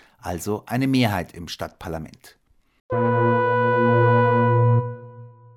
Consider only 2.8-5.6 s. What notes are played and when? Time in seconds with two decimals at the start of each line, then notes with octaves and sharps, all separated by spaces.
2.92 A#2 B4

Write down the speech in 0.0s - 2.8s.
also eine Mehrheit im Stadtparlament.